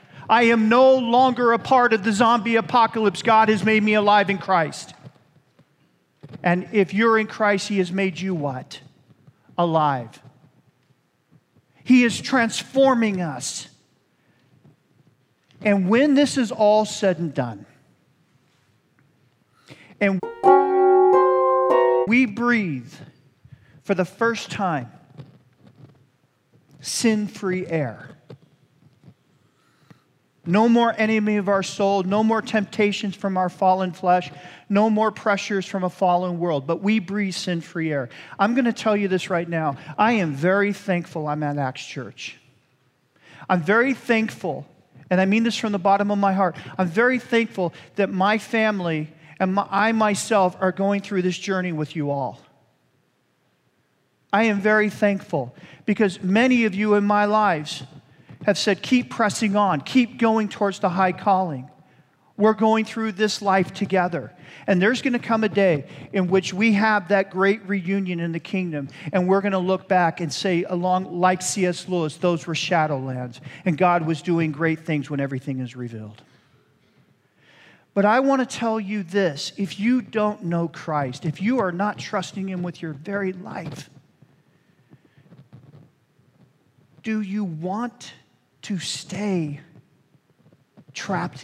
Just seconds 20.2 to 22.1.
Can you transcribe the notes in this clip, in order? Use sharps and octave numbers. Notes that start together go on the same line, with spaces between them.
A#4
C#4 F#4 G5
C5 C6
B4 E5 A#5 C#6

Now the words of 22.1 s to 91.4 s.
we breathe for the first time sin free air, no more enemy of our soul, no more temptations from our fallen flesh, no more pressures from a fallen world, but we breathe sin free air. I'm going to tell you this right now. I am very thankful I'm at Acts Church. I'm very thankful, and I mean this from the bottom of my heart. I'm very thankful that my family and my, I myself are going through this journey with you all. I am very thankful because many of you in my lives, have said, keep pressing on, keep going towards the high calling. We're going through this life together. And there's going to come a day in which we have that great reunion in the kingdom, and we're going to look back and say, along like C.S. Lewis, those were shadowlands, and God was doing great things when everything is revealed. But I want to tell you this if you don't know Christ, if you are not trusting Him with your very life, do you want to stay trapped